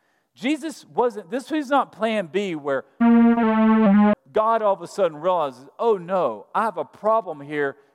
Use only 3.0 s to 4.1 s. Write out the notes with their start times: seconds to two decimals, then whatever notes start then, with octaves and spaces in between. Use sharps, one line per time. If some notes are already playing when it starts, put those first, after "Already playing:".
Already playing: A#3
3.37 A#3
3.43 A3
3.86 G3
3.94 G#3